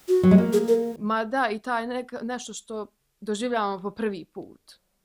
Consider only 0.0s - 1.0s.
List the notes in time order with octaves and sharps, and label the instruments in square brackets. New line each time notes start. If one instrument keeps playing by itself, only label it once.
[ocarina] F#4
[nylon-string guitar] F#3
G#3
A#3
[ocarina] G#4
A#4